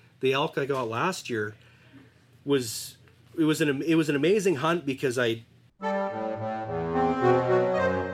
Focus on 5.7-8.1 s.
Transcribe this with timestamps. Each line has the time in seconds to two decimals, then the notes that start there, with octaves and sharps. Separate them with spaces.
5.82 G3 A4
6.10 A2
6.38 A2
6.65 E2
6.94 C4
7.21 B2 F#4
7.49 F#3 F#4
7.73 D#5
7.77 F#2 C5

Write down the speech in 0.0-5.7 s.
the elk I got last year was it was an it was an amazing hunt because I